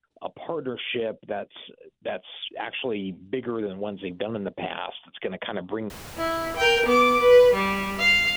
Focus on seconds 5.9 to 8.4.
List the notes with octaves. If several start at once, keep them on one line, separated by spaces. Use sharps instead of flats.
E4
A#4 G5
B3 D6
B4
G3
F5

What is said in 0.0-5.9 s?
a partnership that's that's actually bigger than ones they've done in the past. It's going to kind of bring